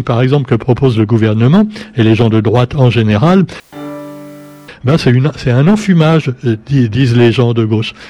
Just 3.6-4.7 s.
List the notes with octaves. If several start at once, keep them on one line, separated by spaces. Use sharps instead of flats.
D3 G3 D4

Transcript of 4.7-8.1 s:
ben c'est un enfumage, euh, disent les gens de gauche.